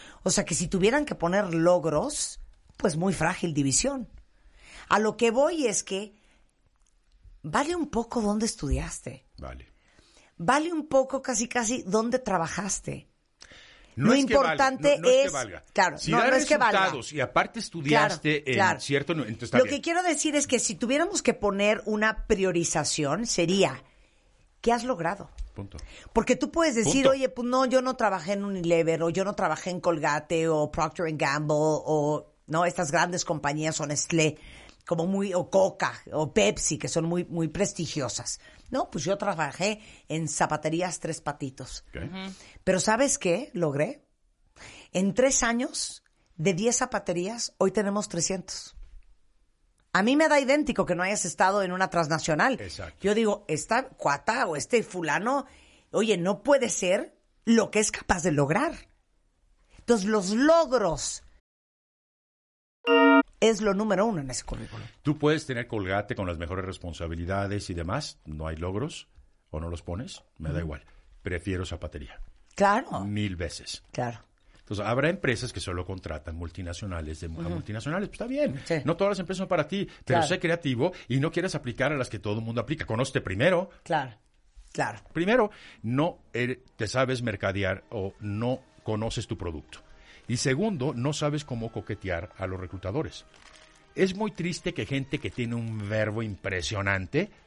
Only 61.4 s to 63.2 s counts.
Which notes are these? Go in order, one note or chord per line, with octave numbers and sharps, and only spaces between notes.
C#4 A#4 E5 D#6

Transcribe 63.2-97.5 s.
es lo número uno en ese currículum. Tú puedes tener colgate con las mejores responsabilidades y demás, no hay logros o no los pones, me da igual. Prefiero zapatería, Claro, mil veces. claro. Entonces, habrá empresas que solo contratan multinacionales de a multinacionales. Pues está bien. Sí. No todas las empresas son para ti, pero Claro. sé creativo y no quieras aplicar a las que todo el mundo aplica. Conócete primero. Claro, claro. Primero, no ere- te sabes mercadear o no conoces tu producto. Y segundo, no sabes cómo coquetear a los reclutadores. Es muy triste que gente que tiene un verbo impresionante